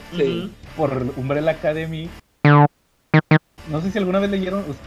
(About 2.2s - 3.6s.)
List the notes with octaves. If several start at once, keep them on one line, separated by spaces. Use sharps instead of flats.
D3
D#3
D#3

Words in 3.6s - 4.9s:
No sé si alguna vez leyeron